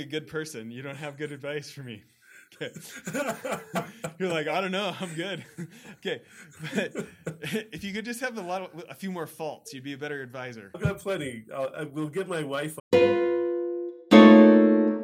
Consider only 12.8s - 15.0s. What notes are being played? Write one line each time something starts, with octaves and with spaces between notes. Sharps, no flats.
F4 B4
A3 A#3 D#4 F4 A4 C#5